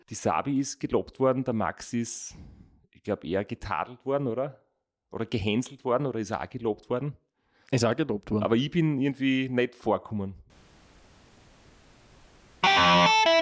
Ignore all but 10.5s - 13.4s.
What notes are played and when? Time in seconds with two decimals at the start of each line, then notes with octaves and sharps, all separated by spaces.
12.64 F#3 G4
12.76 F2
13.06 A4
13.26 E4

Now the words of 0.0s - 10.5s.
Die Sabi ist gelobt worden, der Max ist, ich glaube, eher getadelt worden, oder? Oder gehänselt worden, oder ist er auch gelobt worden? Ist auch gelobt worden. Aber ich bin irgendwie nicht vorgekommen.